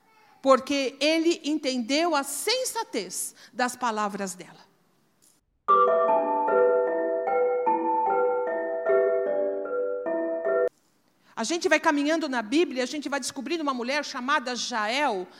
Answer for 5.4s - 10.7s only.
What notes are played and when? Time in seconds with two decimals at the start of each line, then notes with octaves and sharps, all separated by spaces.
5.68 G4 B4 D6
5.88 E5
6.08 D4 A5
6.48 G4 B4 E5
6.87 E4 E5
7.27 B4 G5
7.66 E4 A5
8.06 G4 B4 G5
8.47 E4 E5
8.86 G4 B4 E5
9.26 D4 D5
9.65 B4
10.06 E4 E5
10.45 G4 B4 E5